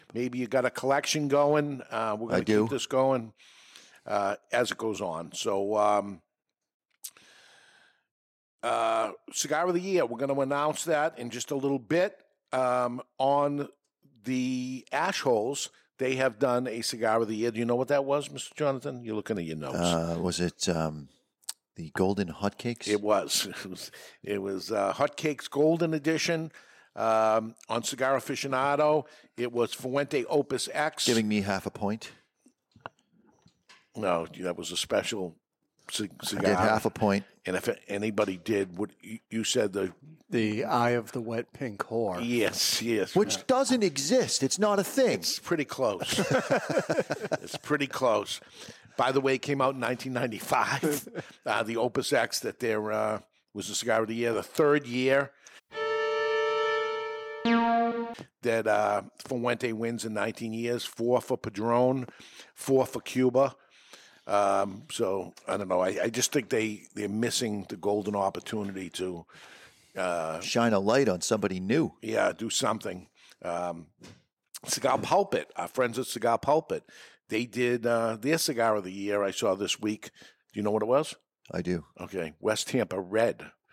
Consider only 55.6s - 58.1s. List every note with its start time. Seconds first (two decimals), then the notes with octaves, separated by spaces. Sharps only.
55.74 A4 A#4 D5
57.45 A#3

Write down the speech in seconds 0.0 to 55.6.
Maybe you got a collection going. Uh, we're going to keep this going uh, as it goes on. So. Um, uh, cigar of the year. We're going to announce that in just a little bit. Um, on the ash holes, they have done a cigar of the year. Do you know what that was, Mr. Jonathan? You're looking at your notes. Uh, was it um, the golden hotcakes? it was. It was. It was uh, Hotcakes Golden Edition um, on Cigar Aficionado. It was Fuente Opus X. giving me half a point. no, that was a special ci- I did half a point. and if anybody did, what you, you said the The Eye of the Wet Pink Whore. yes, yes, Which doesn't exist. It's not a thing. It's pretty close. it's pretty close. By the way, it came out in 1995. Uh, the Opus X that there uh, was the cigar of the year, the third year